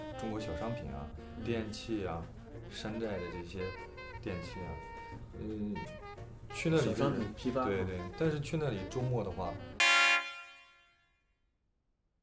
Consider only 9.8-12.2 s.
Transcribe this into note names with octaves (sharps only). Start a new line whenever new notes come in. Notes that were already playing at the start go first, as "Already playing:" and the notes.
Already playing: G3 C#4 F4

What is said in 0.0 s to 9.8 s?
中国小商品啊，电器啊，山寨的这些电器啊，嗯，去那里小商品批发。对对，但是去那里周末的话，